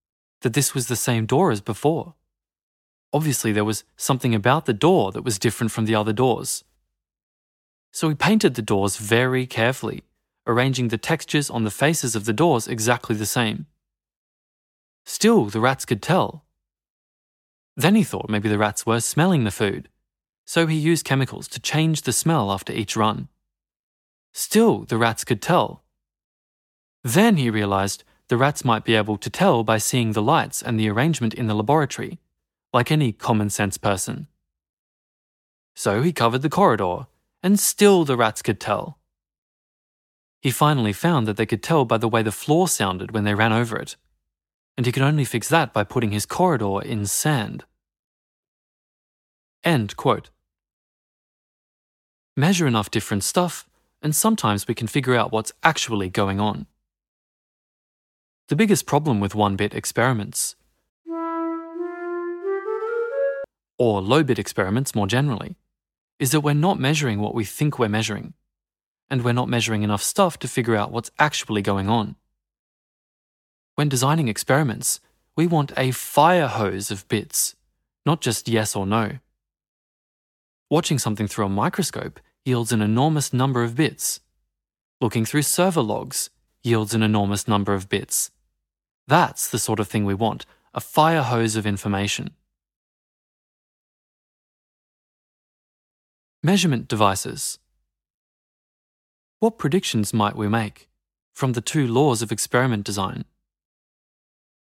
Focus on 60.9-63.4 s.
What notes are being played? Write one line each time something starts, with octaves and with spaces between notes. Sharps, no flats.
E4
F4
G4
A4
A4
A#4
C#5